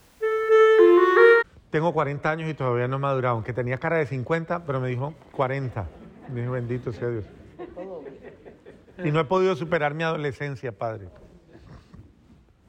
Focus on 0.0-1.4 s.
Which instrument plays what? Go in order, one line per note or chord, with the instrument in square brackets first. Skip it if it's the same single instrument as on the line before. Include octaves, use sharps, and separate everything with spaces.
[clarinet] A4
A4
F4
F#4
A#4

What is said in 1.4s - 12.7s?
tengo 40 años y todavía no he madurado, aunque tenía cara de 50, pero me dijo 40. Me dijo, bendito sea Dios. Y no he podido superar mi adolescencia, padre.